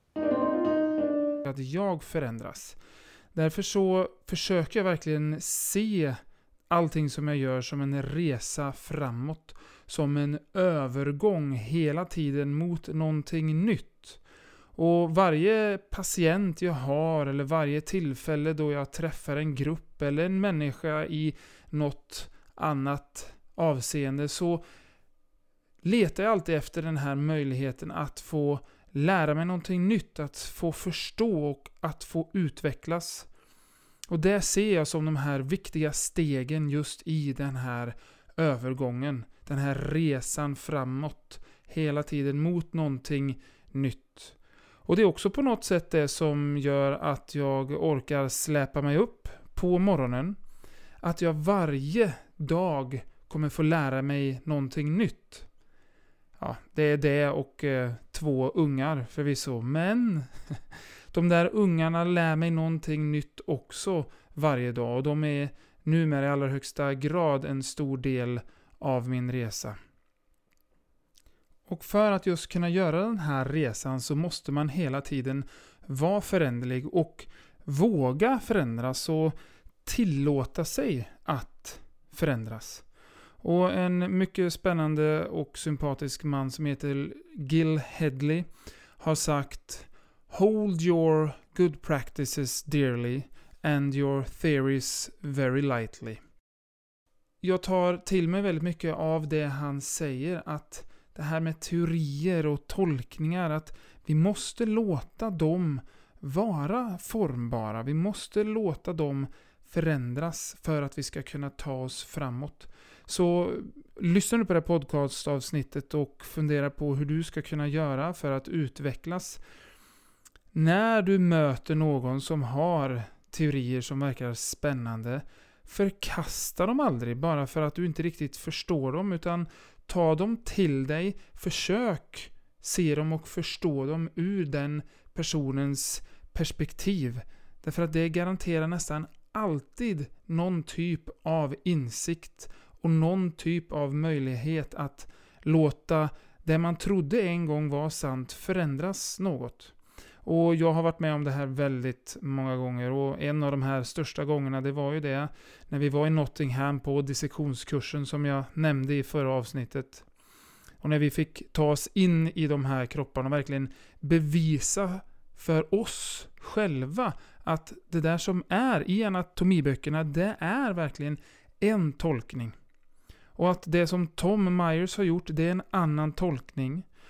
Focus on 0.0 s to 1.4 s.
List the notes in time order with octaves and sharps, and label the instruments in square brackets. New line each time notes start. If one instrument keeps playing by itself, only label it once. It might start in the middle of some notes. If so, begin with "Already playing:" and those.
[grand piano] D#4
D4
C4
D#4
F4
D#4
D4